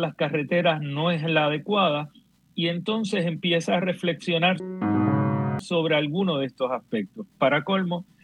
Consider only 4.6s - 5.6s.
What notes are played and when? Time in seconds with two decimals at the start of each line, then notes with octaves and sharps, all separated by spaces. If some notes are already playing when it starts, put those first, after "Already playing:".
Already playing: F#3
4.82 G#2
4.94 B2
5.07 C#3